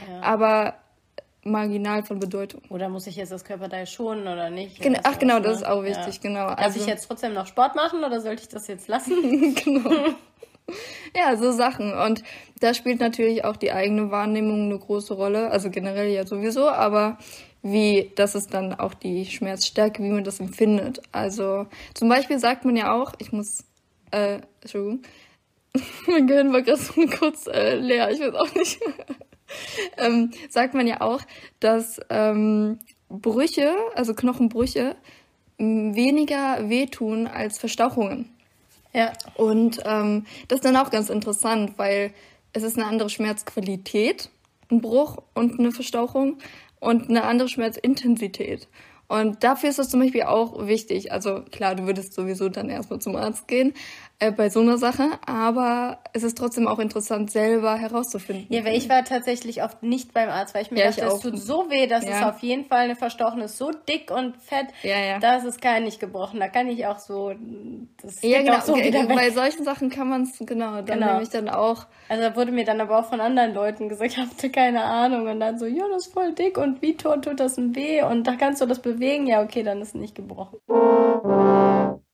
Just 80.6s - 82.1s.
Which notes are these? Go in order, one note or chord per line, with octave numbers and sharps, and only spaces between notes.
A3 A#3 C4 A4 A#4
D2 C3 G3